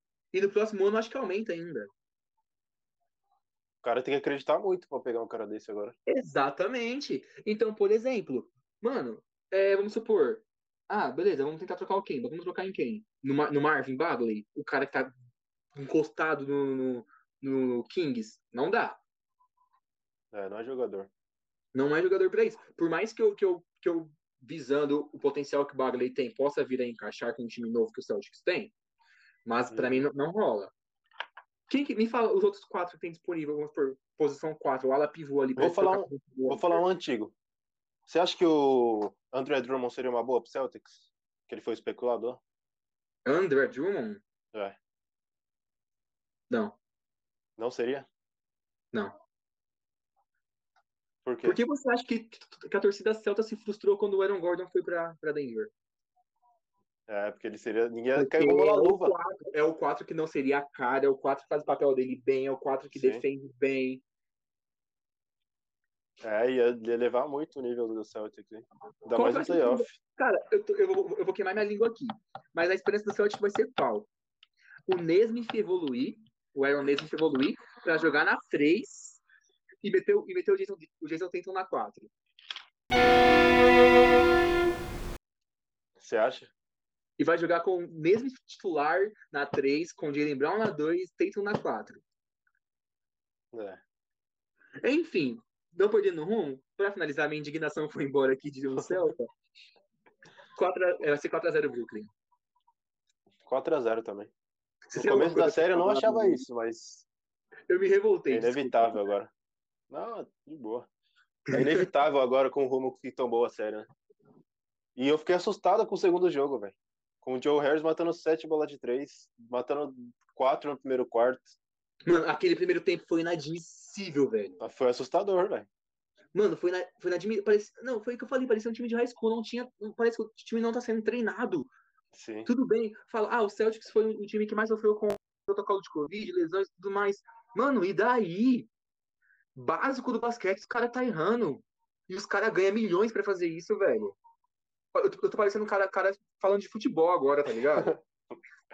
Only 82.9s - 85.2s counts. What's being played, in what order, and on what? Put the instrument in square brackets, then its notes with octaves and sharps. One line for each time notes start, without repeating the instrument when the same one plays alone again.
[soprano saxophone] B3 [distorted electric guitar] F4 F#5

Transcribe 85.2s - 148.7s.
Você acha? E vai jogar com o mesmo titular na 3, com Jalen Brown na 2, Tatum na 4. É. Enfim, não perdendo rumo, para finalizar, minha indignação foi embora aqui de um Celta. 4 vai ser 4x0 Brooklyn. 4x0 também. Se No alguma começo da série eu não pra achava isso, mas Eu me revoltei. é inevitável agora. Não, de boa. É inevitável agora com o rumo que tomou a série, né? E eu fiquei assustado com o segundo jogo, velho. Com o Joe Harris matando sete bolas de três, matando quatro no primeiro quarto. Mano, aquele primeiro tempo foi inadmissível, velho. Foi assustador, velho. Mano, foi, na, foi inadmissível. Parece, não, foi o que eu falei, parecia um time de high school. Não tinha, parece que o time não tá sendo treinado. Sim. Tudo bem, fala, ah, o Celtics foi o time que mais sofreu com protocolo de Covid, lesões e tudo mais. Mano, e daí? Básico do basquete, os caras tá errando. E os caras ganham milhões pra fazer isso, velho. Eu tô, eu tô parecendo um cara, cara falando de futebol agora, tá ligado?